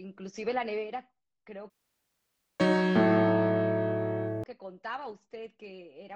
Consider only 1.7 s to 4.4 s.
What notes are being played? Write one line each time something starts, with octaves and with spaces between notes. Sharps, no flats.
F#3 D#4 C#5
A2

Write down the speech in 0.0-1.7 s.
inclusive la nevera creo